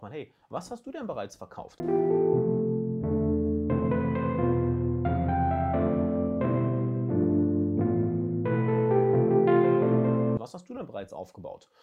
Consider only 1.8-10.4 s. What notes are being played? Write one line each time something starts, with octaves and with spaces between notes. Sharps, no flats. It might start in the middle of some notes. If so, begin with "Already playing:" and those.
Already playing: E3 B3 E4 F4
G4
A4
C3 F3 A3
E2 D3 A3 D4
F2 C3 E3 A3 C4 C5
B4
C5
E2 B2 B3 F4
E2 C3 F3 C4 F5
G5
E5
F2 D3 F3 A3 C4 D5
B2 G3 B3 E4 C5
G2 F3 A3 D4 F4
A2 E3 B3 F4
B2 A3 E4 B4
A4
G4
C3 E3 A3 F4
G4
F4
C5
B2 A3 C4 E4 D5
C5